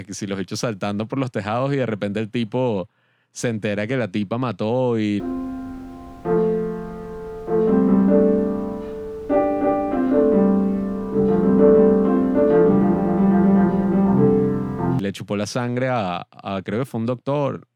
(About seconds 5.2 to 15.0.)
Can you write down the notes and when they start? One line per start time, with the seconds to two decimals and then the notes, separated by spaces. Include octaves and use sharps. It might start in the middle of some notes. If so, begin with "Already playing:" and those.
Already playing: C4 F4
6.25 F3 A3
7.47 F3 A3
7.67 G3 C4
7.87 G3 C4
8.08 A3 D4
9.29 D4 G4
9.61 D4 G4
9.91 C4 F4
10.11 A3 D4
10.32 G3 C4
11.12 D3 G3
11.28 F3 A3
11.43 G3 C4
11.58 A3 D4
11.74 G3 C4
12.05 C4 F4
12.35 A3 D4
12.50 F3 A3
12.65 D3 G3
12.81 F3
12.93 G3
13.05 F3
13.17 G3
13.31 F3
13.43 G3
13.56 F3
13.68 G3
13.80 F3
13.92 G3
14.05 C3 F3
14.17 D3
14.79 C3 F3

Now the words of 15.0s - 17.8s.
le chupó la sangre a, creo que fue un doctor,